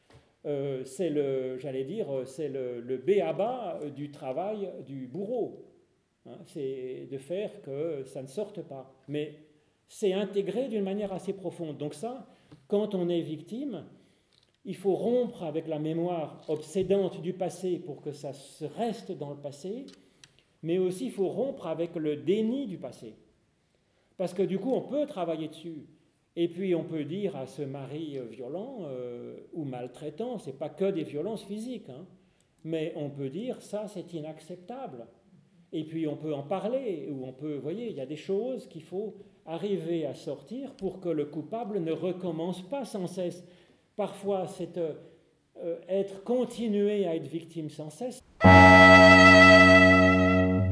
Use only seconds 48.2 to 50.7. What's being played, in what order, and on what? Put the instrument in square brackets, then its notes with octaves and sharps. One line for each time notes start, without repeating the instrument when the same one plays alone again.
[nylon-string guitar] F#2 [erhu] E5